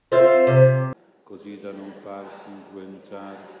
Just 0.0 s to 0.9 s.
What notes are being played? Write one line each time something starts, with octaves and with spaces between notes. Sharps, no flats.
C4 F4 C5 E5
C3